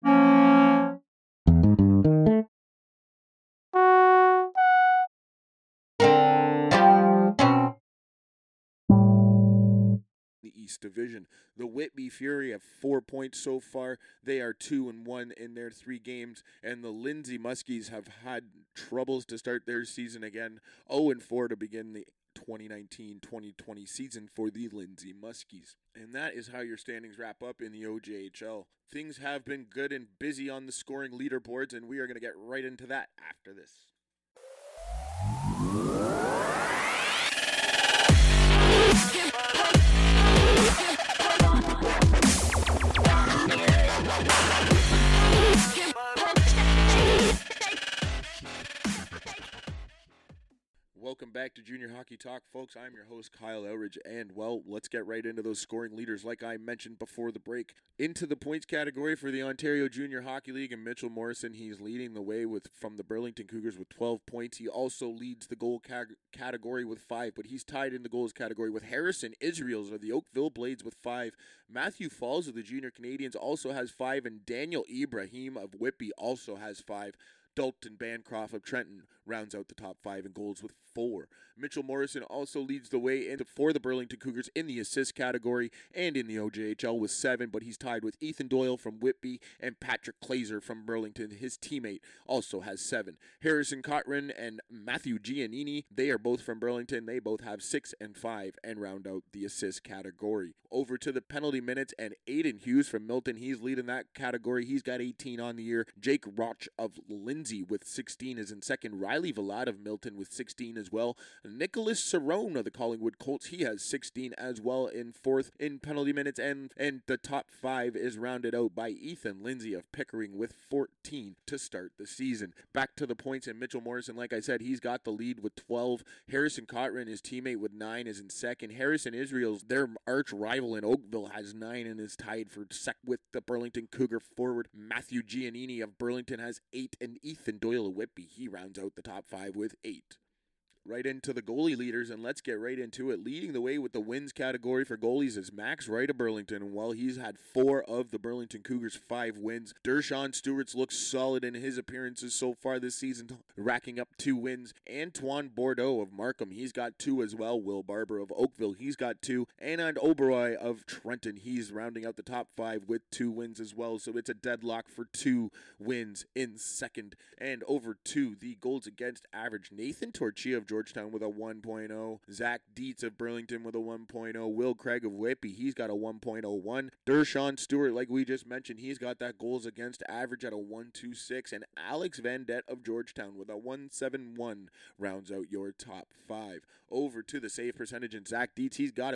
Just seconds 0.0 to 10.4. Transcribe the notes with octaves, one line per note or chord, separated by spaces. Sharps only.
F3 F#3 A#3 C#4
E2
G#2
G2
D#3
A3
F#4
F#5
D3 C4 A#4
F3 G3 G4
B2 C4 C#4
A2 G3